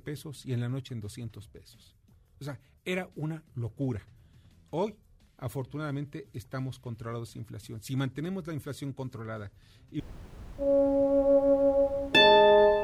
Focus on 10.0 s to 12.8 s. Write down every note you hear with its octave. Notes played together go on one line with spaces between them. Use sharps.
C#4
G#3 A5